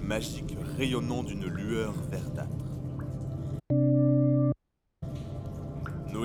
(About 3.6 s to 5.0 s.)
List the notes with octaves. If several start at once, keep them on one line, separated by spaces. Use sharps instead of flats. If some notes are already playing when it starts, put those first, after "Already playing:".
C3 D4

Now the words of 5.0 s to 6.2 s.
Nos